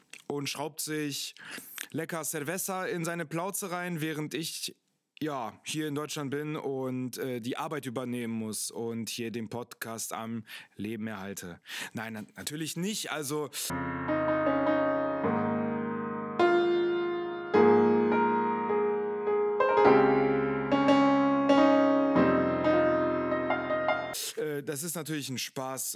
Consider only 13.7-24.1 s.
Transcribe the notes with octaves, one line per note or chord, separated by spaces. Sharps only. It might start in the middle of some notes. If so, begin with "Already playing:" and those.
Already playing: F2 C#3 C4
D#4
D#4
C#4
D#4
G#2 D#3 A#3
F4
G#2 F3 A#3 G#4
A#4
G#4
G#4
C5
A#4
G#4
C#2 C#3 G#3 C4 G4
C#4
C#4
C#4
D#4
F2 C3 G3 C4 D#4
D#4
F4
D#5
F5
D#5
F5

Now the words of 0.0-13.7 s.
und schraubt sich lecker Cerveza in seine Plauze rein, während ich ja, hier in Deutschland bin und äh, die Arbeit übernehmen muss und hier den Podcast am Leben erhalte. Nein, na natürlich nicht. Also,